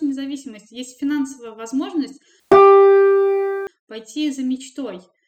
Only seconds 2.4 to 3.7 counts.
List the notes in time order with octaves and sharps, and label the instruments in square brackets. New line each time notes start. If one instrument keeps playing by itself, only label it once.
[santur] G4